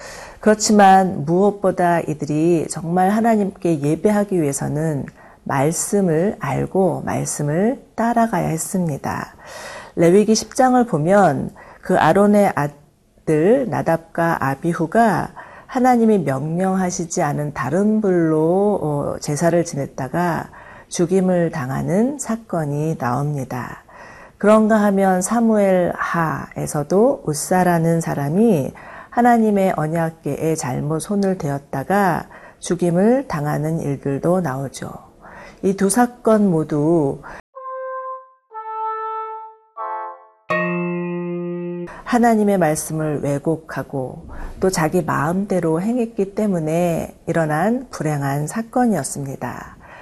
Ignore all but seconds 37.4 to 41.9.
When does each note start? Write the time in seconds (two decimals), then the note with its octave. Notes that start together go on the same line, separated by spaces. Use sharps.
37.57 C5
38.53 A4
39.78 F4 A4 C5 E5 G5 C#6
40.50 F3 D#5 C#6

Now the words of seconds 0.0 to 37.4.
그렇지만 무엇보다 이들이 정말 하나님께 예배하기 위해서는 말씀을 알고 말씀을 따라가야 했습니다. 레위기 10장을 보면 그 아론의 아 들 나답과 아비후가 하나님이 명령하시지 않은 다른 불로 어, 제사를 지냈다가 죽임을 당하는 사건이 나옵니다. 그런가 하면 사무엘 하에서도 우사라는 사람이 하나님의 언약계에 잘못 손을 대었다가 죽임을 당하는 일들도 나오죠. 이 두 사건 모두